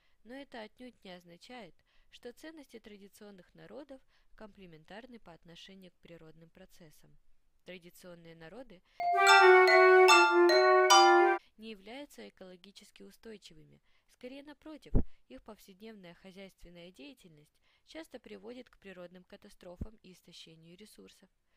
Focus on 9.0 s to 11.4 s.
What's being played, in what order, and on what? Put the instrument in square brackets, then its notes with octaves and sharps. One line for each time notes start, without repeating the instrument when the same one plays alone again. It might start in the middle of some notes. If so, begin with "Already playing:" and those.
Already playing: [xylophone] F5
[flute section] G4
[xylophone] A5 D6 F6
[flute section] F#4
[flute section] F#4 [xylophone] E5
[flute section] F4 [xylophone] A5 D6 F6
[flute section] F4
[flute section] F#4 [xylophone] D#5
[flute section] F4 [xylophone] G5 B5 D6 F6
[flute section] G4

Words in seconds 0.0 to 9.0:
но это отнюдь не означает, что ценности традиционных народов комплементарны по отношению к природным процессам. Традиционные народы